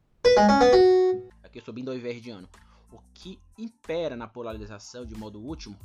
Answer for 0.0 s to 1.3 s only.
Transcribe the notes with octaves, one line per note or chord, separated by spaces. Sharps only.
B4
G#3
C#4
B3
F#4